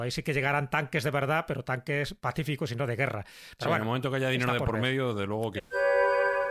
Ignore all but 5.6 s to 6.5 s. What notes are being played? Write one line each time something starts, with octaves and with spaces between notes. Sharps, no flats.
G4 B4 C#5 G6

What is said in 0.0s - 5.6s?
Ahí sí que llegarán tanques de verdad, pero tanques pacíficos y no de guerra. Pero sí, bueno, en el momento que haya dinero de por, por medio, de luego que...